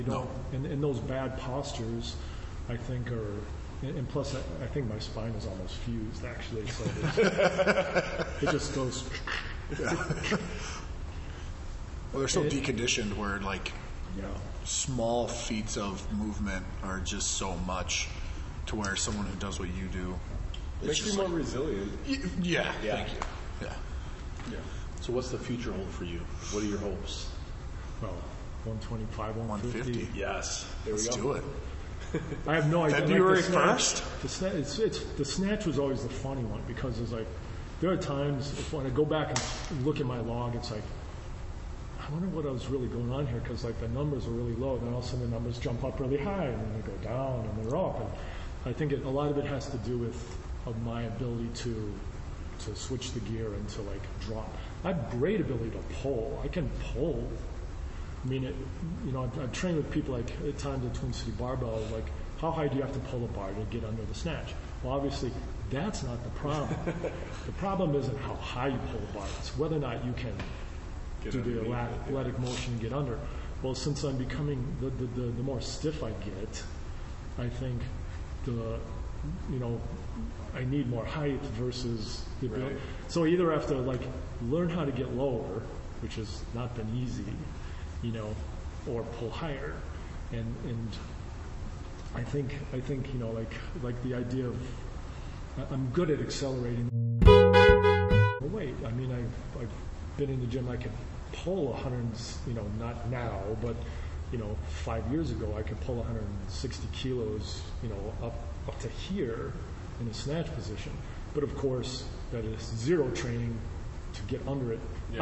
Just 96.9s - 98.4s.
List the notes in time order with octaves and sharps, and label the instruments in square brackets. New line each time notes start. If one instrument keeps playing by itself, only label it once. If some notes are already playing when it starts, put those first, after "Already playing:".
Already playing: [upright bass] A#2
E2
[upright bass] F#2 [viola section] G#4 B4
[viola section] G#4 B4
[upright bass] F#2
[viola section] G#4 B4
[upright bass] G#2 [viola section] B4